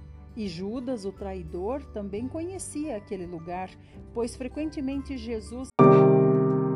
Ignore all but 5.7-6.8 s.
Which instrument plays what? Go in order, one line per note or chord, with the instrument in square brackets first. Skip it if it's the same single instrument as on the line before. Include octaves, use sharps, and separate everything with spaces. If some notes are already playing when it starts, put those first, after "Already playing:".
[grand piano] C3 D#3 G3 D6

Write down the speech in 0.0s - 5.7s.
E Judas, o traidor, também conhecia aquele lugar, pois frequentemente Jesus